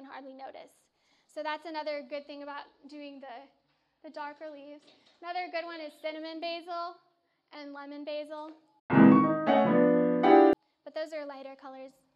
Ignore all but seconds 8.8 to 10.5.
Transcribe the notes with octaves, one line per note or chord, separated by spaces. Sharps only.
C2 A#2 E3 G#3
D#3 C#6
D#4
A3 C#4 D#5 F#5
F3 B3 D4
D4 E4 F4 G4 G#4 F#5